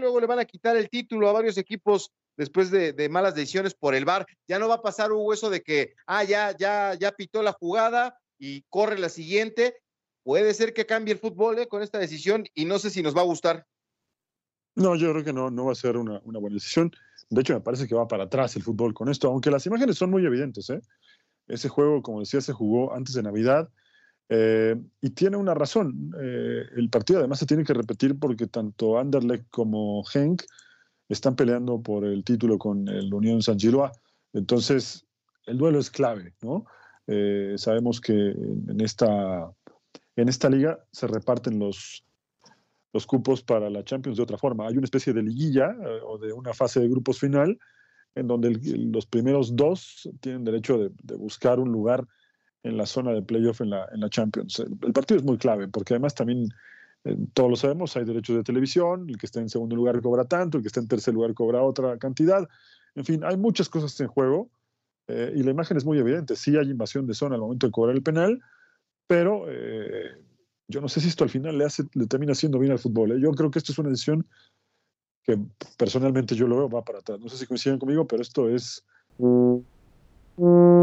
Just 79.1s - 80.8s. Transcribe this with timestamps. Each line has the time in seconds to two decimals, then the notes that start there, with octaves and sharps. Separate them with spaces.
79.22 B2
80.40 F3